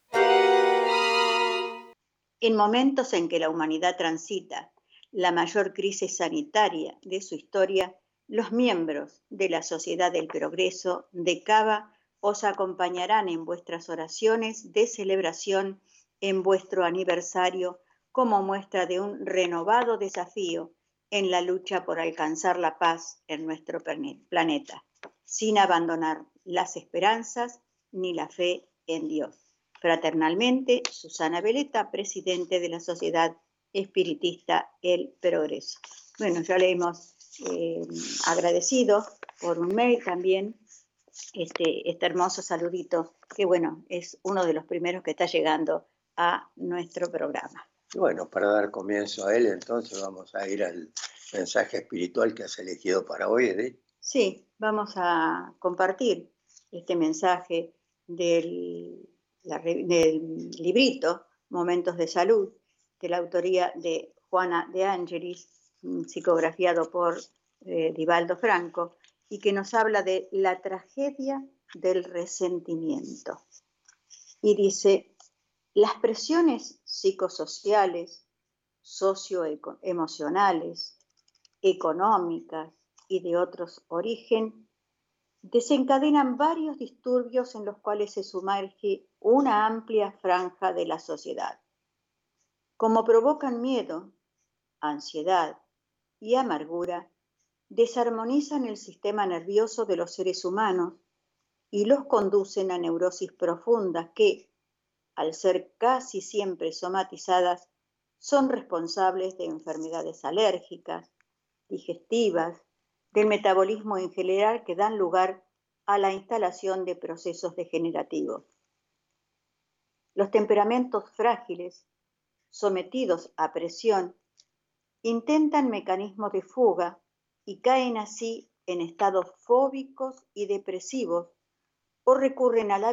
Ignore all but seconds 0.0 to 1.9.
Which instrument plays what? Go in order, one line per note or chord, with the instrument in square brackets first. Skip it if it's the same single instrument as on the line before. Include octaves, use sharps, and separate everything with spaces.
[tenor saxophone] A#3 [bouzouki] F#4 G4 F5 [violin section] B4 D#5 F#5
[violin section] B5 D#6 F6